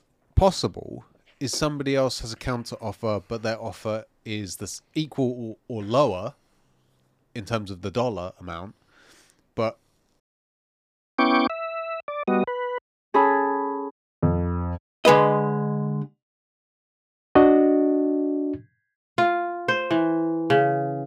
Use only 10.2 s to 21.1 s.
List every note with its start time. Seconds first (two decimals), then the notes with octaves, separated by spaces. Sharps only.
11.18 B3 C#4 E4 G5 C#6 D6
11.50 E5
12.08 D5
12.28 G3 B3 F#4 D#5
12.47 B4
13.14 C#4 G#4 A4 A5 B5
14.23 F2
15.05 D3 G#3 B4 D#5
17.35 D4 F#4 D#5
19.18 F4
19.68 C5
19.91 E3
20.50 C#3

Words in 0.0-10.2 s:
possible, is somebody else has a counter offer, but their offer is this equal or, or lower in terms of the dollar amount, but